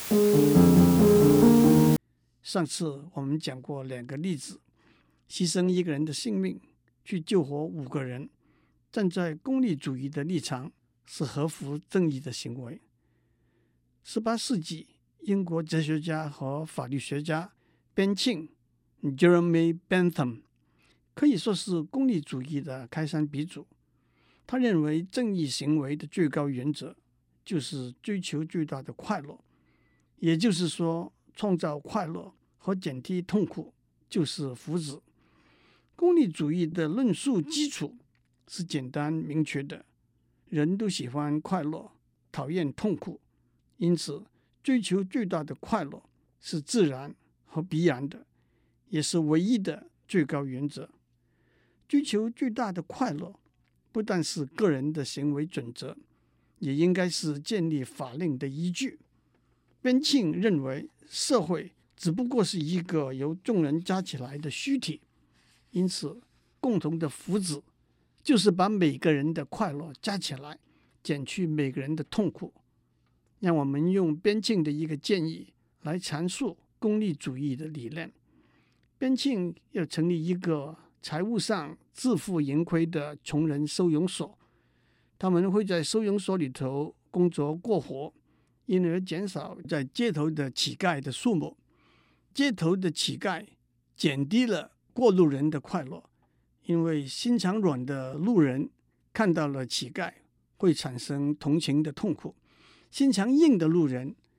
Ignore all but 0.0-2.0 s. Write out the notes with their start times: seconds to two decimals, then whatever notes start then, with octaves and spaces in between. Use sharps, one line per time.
0.11 G#3
0.33 D3
0.55 F2
0.77 F2
0.99 G#3
1.20 D3
1.42 A#3
1.64 D#3